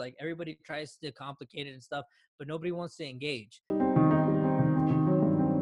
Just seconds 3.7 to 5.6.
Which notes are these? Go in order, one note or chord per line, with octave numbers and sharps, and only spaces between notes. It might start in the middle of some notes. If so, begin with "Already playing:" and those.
Already playing: G3 D#4
C4
D#3
D#4
G3
C4
D#3
C4
D#3
F#3
G2
C4